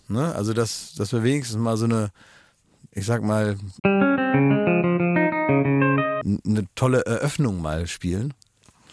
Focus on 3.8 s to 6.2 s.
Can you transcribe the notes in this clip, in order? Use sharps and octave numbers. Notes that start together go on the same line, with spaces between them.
G3
C#4
C4
C#3
G#3
F3
F3
F3
D#4
D#4
C#3
C#3
C5
D#5